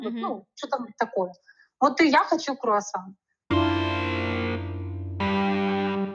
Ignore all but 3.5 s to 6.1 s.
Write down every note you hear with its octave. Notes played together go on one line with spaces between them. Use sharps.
F#2 A#3 D4 E4 F4 C5
G2 G3